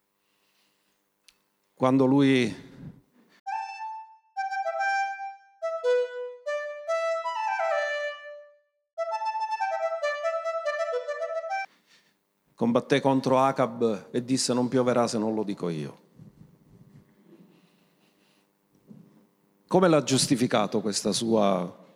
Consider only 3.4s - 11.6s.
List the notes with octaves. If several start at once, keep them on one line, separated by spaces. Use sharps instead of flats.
G5
A5
G5
G5
E5
G5
E5
B4
D5
E5
B5
A5
G5
E5
D5
E5
A5
A5
A5
A5
G5
E5
E5
D5
E5
E5
D5
E5
B4
D5
E5
E5
G5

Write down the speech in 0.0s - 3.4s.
quando lui